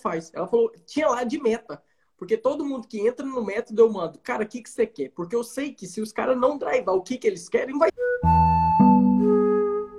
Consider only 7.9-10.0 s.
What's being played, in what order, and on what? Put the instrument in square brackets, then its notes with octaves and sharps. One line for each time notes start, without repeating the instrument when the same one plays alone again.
[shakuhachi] B4
[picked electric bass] E2 [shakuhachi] A5
[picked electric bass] G3 B3
[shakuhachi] G#4